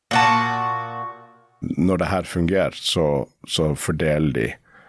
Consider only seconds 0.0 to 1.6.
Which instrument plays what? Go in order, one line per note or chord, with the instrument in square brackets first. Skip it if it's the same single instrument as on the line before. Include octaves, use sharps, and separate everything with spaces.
[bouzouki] A#2 F#4 A5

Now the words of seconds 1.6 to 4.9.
Når det her fungerer, så, så fordeler de